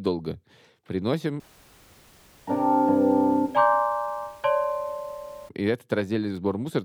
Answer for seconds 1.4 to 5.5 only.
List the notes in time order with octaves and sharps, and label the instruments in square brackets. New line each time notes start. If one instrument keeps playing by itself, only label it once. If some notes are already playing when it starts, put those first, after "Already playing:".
[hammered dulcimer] C3 D4 A#4 A#5
G2
[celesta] D5 G#5 A#5 C6 D6 G6
C#5 D5 A5 C6